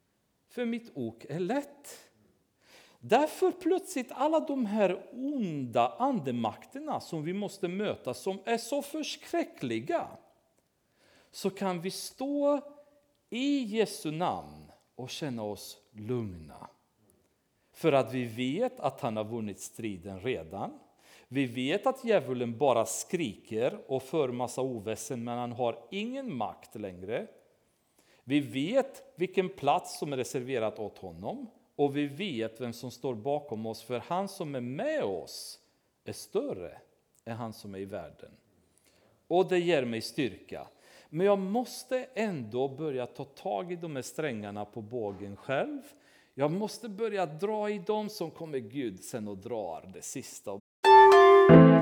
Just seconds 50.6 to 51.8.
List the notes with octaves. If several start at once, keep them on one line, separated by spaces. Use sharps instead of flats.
G4 A5
F4
E3 A3 C4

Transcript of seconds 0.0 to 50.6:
för mitt ok är lätt. Därför plötsligt alla de här onda andemakterna som vi måste möta, som är så förskräckliga, så kan vi stå i Jesu namn och känna oss lugna. För att vi vet att han har vunnit striden redan. Vi vet att djävulen bara skriker och för massa oväsen, men han har ingen makt längre. Vi vet vilken plats som är reserverad åt honom och vi vet vem som står bakom oss, för han som är med oss är större än han som är i världen. Och det ger mig styrka. Men jag måste ändå börja ta tag i de här strängarna på bågen själv. Jag måste börja dra i dem som kommer Gud sen och drar det sista och